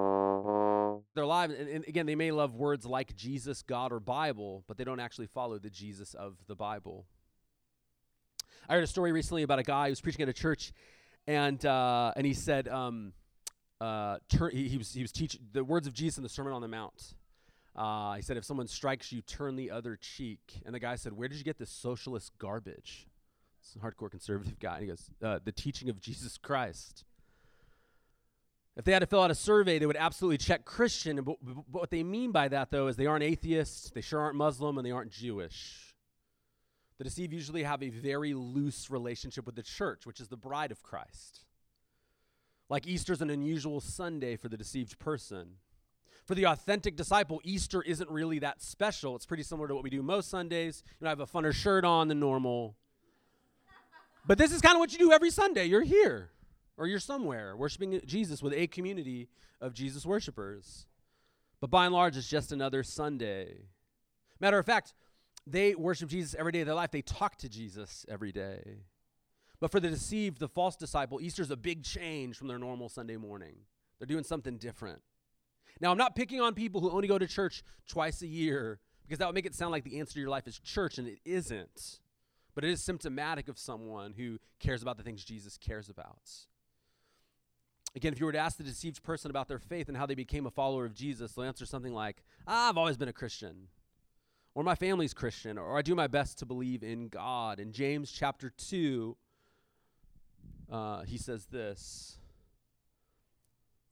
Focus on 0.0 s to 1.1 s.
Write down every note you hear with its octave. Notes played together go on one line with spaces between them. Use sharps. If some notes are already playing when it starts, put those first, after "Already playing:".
Already playing: G2
G#2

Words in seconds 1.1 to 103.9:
their lives, and, and again, they may love words like Jesus, God, or Bible, but they don't actually follow the Jesus of the Bible. I heard a story recently about a guy who was preaching at a church, and uh, and he said, um, uh, he, he, was he was teaching the words of Jesus in the Sermon on the Mount. Uh, he said, if someone strikes you, turn the other cheek. And the guy said, where did you get this socialist garbage? It's a hardcore conservative guy. And he goes, uh, the teaching of Jesus Christ. If they had to fill out a survey, they would absolutely check Christian. But, but what they mean by that, though, is they aren't atheists, they sure aren't Muslim, and they aren't Jewish. The deceived usually have a very loose relationship with the church, which is the bride of Christ. Like Easter's an unusual Sunday for the deceived person. For the authentic disciple, Easter isn't really that special. It's pretty similar to what we do most Sundays. You know, I have a funner shirt on than normal. But this is kind of what you do every Sunday. You're here or you're somewhere worshiping Jesus with a community of Jesus worshipers. But by and large, it's just another Sunday. Matter of fact, they worship Jesus every day of their life. They talk to Jesus every day. But for the deceived, the false disciple, Easter's a big change from their normal Sunday morning. They're doing something different. Now, I'm not picking on people who only go to church twice a year because that would make it sound like the answer to your life is church, and it isn't. But it is symptomatic of someone who cares about the things Jesus cares about. Again, if you were to ask the deceived person about their faith and how they became a follower of Jesus, they'll answer something like, ah, I've always been a Christian, or my family's Christian, or I do my best to believe in God. In James chapter 2, uh, he says this